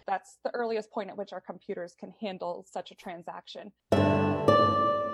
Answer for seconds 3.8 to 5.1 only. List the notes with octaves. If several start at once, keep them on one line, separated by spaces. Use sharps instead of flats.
G2 D3 E5
D5